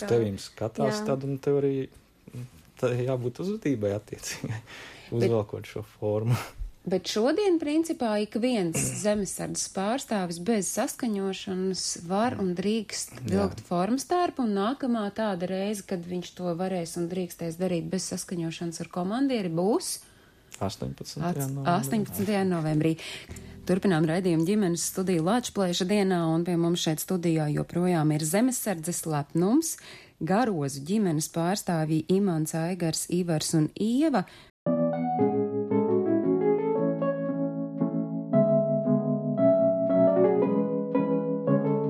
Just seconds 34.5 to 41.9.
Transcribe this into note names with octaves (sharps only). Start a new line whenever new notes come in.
E3 B3 D5
F#5
A2 G#3 C#4 G#4
A2 G#3 C#4 A4
F#4
E4
E3 A3 C#4 F#4
G#4
A4
E3 A3 C#4 C#5
C#5
E3 A3 C#4
E3 A3 C#4
D3 G#3 B3 E5
D3 G#3 B3
B2 F#3 A3 C#4 E5
B2 F#3 A3 C#4 E5
D5
F#4
G#4
E3 G#3 C#4 B4
E3 G#3 C#4 B4
D3 G#3 C#4 C#5
A4